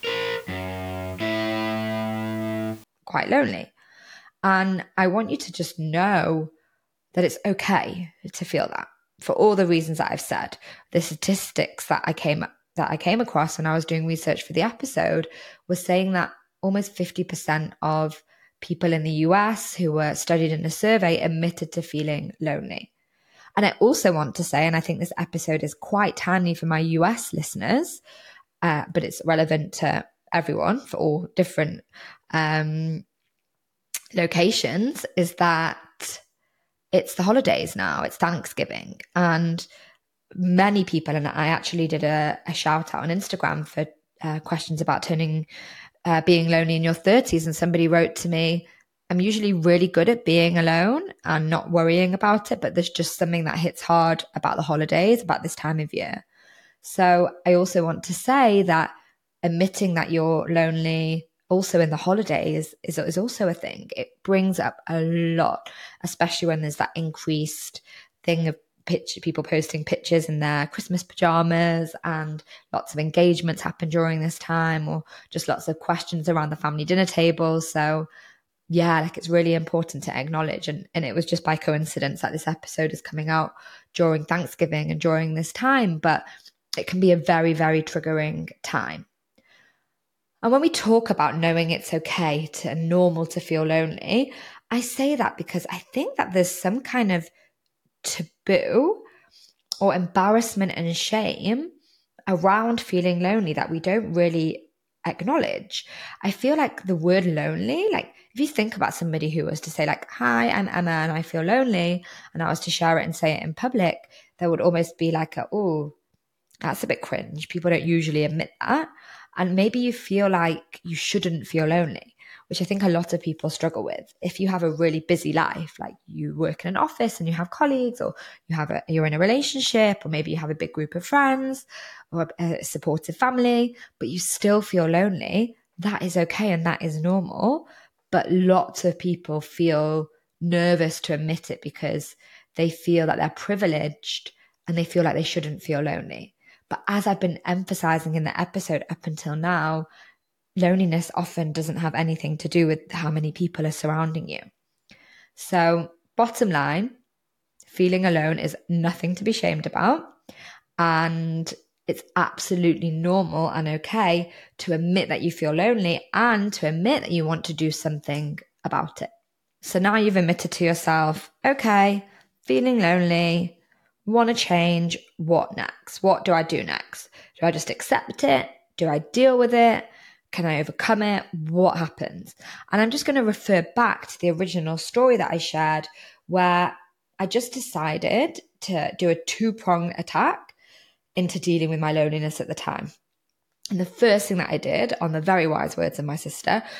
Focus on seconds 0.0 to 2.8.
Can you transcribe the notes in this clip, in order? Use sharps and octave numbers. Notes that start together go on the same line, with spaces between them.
A#4 C5
F#2
A2 E4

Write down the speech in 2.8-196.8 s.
quite lonely. And I want you to just know that it's okay to feel that for all the reasons that I've said. The statistics that I came that I came across when I was doing research for the episode was saying that almost 50% of people in the US who were studied in a survey admitted to feeling lonely. And I also want to say, and I think this episode is quite timely for my US listeners, uh, but it's relevant to everyone for all different um, locations, is that it's the holidays now, it's Thanksgiving. And many people, and I actually did a, a shout out on Instagram for uh, questions about turning uh, being lonely in your 30s and somebody wrote to me, I'm usually really good at being alone and not worrying about it, but there's just something that hits hard about the holidays, about this time of year. So I also want to say that admitting that you're lonely also in the holidays is, is also a thing. It brings up a lot, especially when there's that increased thing of people posting pictures in their Christmas pajamas and lots of engagements happen during this time or just lots of questions around the family dinner table. So yeah, like it's really important to acknowledge. And, and it was just by coincidence that this episode is coming out during Thanksgiving and during this time, but it can be a very, very triggering time. And when we talk about knowing it's okay to normal to feel lonely, I say that because I think that there's some kind of taboo or embarrassment and shame around feeling lonely that we don't really acknowledge. I feel like the word lonely, like if you think about somebody who was to say like, hi, I'm Emma and I feel lonely, and I was to share it and say it in public, there would almost be like a, oh, that's a bit cringe. People don't usually admit that. And maybe you feel like you shouldn't feel lonely which I think a lot of people struggle with. If you have a really busy life, like you work in an office and you have colleagues or you have a, you're in a relationship or maybe you have a big group of friends or a, supportive family, but you still feel lonely, that is okay and that is normal. But lots of people feel nervous to admit it because they feel that they're privileged and they feel like they shouldn't feel lonely. But as I've been emphasizing in the episode up until now, loneliness often doesn't have anything to do with how many people are surrounding you. So, bottom line, feeling alone is nothing to be shamed about. And it's absolutely normal and okay to admit that you feel lonely and to admit that you want to do something about it. So now you've admitted to yourself, okay, feeling lonely, want to change. What next? What do I do next? Do I just accept it? Do I deal with it? Can I overcome it? What happens? And I'm just going to refer back to the original story that I shared where I just decided to do a two prong attack into dealing with my loneliness at the time. And the first thing that I did, on the very wise words of my sister,